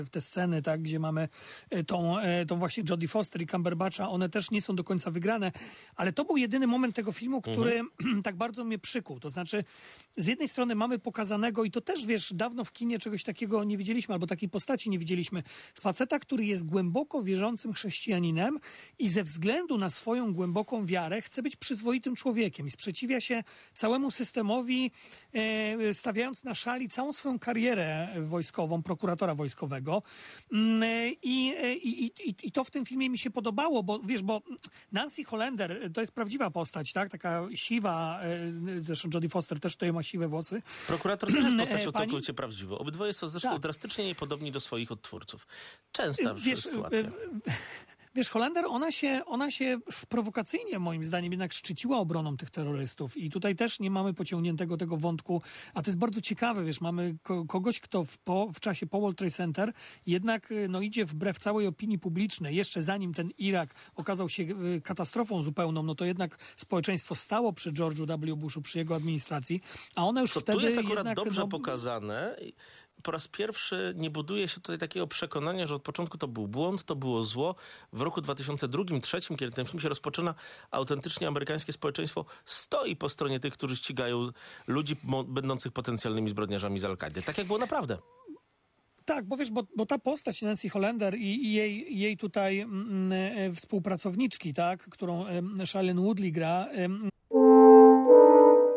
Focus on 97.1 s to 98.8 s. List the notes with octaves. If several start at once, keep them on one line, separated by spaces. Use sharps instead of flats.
C4 A4
D4 D#4 A4 B4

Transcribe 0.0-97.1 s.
w te sceny, tak, gdzie mamy e, tą, tą właśnie Jodie Foster i Cumberbatcha, one też nie są do końca wygrane, ale to był jedyny moment tego filmu, który tak bardzo mnie przykuł. To znaczy, z jednej strony mamy pokazanego i to też, wiesz, dawno w kinie czegoś takiego nie widzieliśmy, albo takiej postaci nie widzieliśmy. Faceta, który jest głęboko wierzącym chrześcijaninem i ze względu na swoją głęboką wiarę chce być przyzwoitym człowiekiem i sprzeciwia się całemu systemowi, e, stawiając na szali całą swoją karierę wojskową, prokuratora wojskowego. Mm, e, I, e, i, i, I to w tym filmie mi się podobało, bo wiesz, bo Nancy Hollander to jest prawdziwa postać, tak? Taka siwa, zresztą Jodie Foster też tutaj ma siwe włosy. Prokurator też jest postacią pani- całkowicie prawdziwą. Obydwoje są zresztą Tak. drastycznie niepodobni do swoich odtwórców. Częsta Wiesz, sytuacja. Wiesz, Holender, ona się, ona się prowokacyjnie moim zdaniem jednak szczyciła obroną tych terrorystów i tutaj też nie mamy pociągniętego tego wątku, a to jest bardzo ciekawe, wiesz, mamy ko kogoś, kto w, po, w czasie po World Trade Center jednak y, no, idzie wbrew całej opinii publicznej, jeszcze zanim ten Irak okazał się y, katastrofą zupełną, no to jednak społeczeństwo stało przy George'u W. Bushu, przy jego administracji, a ona już To wtedy tu jest akurat jednak, dobrze no, pokazane. Po raz pierwszy nie buduje się tutaj takiego przekonania, że od początku to był błąd, to było zło. W roku 2002-2003, kiedy ten film się rozpoczyna, autentycznie amerykańskie społeczeństwo stoi po stronie tych, którzy ścigają ludzi będących potencjalnymi zbrodniarzami z Al-Kaidy. Tak jak było naprawdę. Tak, bo wiesz, bo, bo ta postać Nancy Hollander i, i jej, jej tutaj mm, e, współpracowniczki, tak, którą e, Shailene Woodley gra, e,